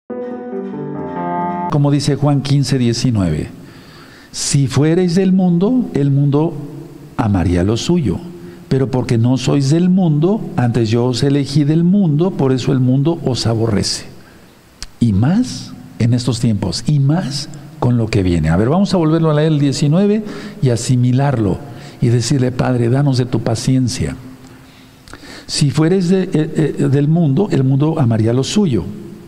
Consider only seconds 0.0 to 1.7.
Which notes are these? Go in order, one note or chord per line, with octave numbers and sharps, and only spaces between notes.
B3
B3
G3
D3
F2
F3
G2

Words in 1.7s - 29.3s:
cómo dice Juan 15, 19. Si fuereis del mundo, el mundo amaría lo suyo. Pero porque no sois del mundo, antes yo os elegí del mundo, por eso el mundo os aborrece. Y más en estos tiempos, y más con lo que viene. A ver, vamos a volverlo a leer el 19 y asimilarlo y decirle, Padre, danos de tu paciencia. Si fueres eh, eh, del mundo, el mundo amaría lo suyo.